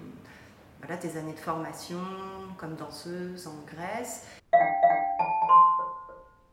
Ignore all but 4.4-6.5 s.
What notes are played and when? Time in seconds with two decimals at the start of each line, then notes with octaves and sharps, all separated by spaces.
4.53 F5
4.60 D4 G5
4.83 F5
4.90 D4 G5
5.19 C5 A5
5.42 A5
5.49 C5 C6
5.79 C5
6.09 C5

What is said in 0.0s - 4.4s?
voilà, tes années de formation comme danseuse en Grèce.